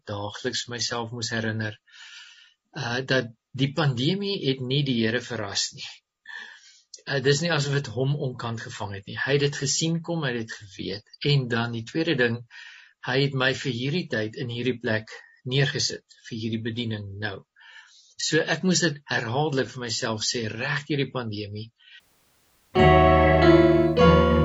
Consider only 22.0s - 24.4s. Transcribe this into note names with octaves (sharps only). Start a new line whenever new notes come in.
D#2 F#3 C#5 E5 A#5
E4 F4
D#2 F3 B4 C#5 F5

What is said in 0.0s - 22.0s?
daagliks myself moes herinner. Uh dat die pandemie het nie die Here verras nie. Uh dis nie asof dit hom onkant gevang het nie. Hy het dit gesien kom, hy het dit geweet. En dan die tweede ding, hy het my vir hierdie tyd in hierdie plek neergesit vir hierdie bediening nou. So ek moes dit herhaaldelik vir myself sê reg hierdie pandemie